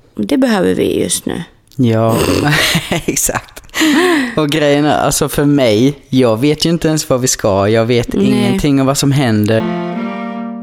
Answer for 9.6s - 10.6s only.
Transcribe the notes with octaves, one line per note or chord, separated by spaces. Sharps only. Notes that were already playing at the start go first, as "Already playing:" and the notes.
Already playing: F3 A3
G3 A#3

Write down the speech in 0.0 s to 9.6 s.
Det behöver vi just nu. Ja, exakt. Och grejen är, alltså för mig, jag vet ju inte ens vad vi ska. Jag vet Nej. ingenting om vad som händer.